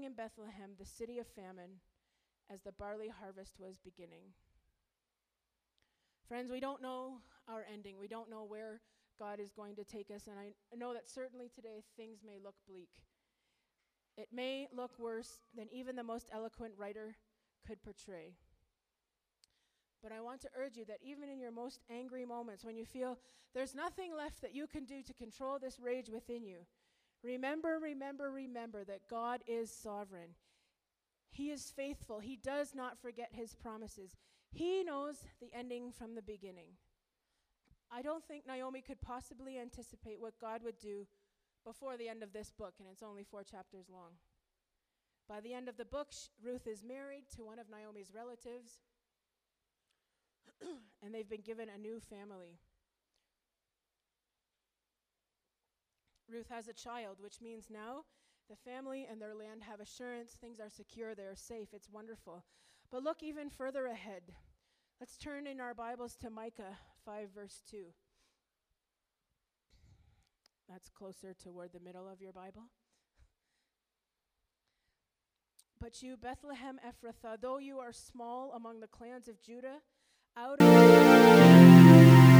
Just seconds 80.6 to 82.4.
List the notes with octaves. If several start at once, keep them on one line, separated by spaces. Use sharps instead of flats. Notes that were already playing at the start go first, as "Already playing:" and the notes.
Already playing: F3 A#3 D4 A4 A#4
F5
G5
C3 F3 C4 E4 A#5
A#5
C6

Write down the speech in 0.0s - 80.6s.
in Bethlehem, the city of famine, as the barley harvest was beginning. Friends, we don't know our ending. We don't know where God is going to take us. And I know that certainly today things may look bleak. It may look worse than even the most eloquent writer could portray. But I want to urge you that even in your most angry moments, when you feel there's nothing left that you can do to control this rage within you, remember, remember, remember that God is sovereign. He is faithful. He does not forget his promises. He knows the ending from the beginning. I don't think Naomi could possibly anticipate what God would do before the end of this book, and it's only four chapters long. By the end of the book, Ruth is married to one of Naomi's relatives, and they've been given a new family. Ruth has a child, which means now the family and their land have assurance things are secure, they are safe. It's wonderful. But look even further ahead. Let's turn in our Bibles to Micah 5, verse 2. That's closer toward the middle of your Bible. But you, Bethlehem Ephrathah, though you are small among the clans of Judah, out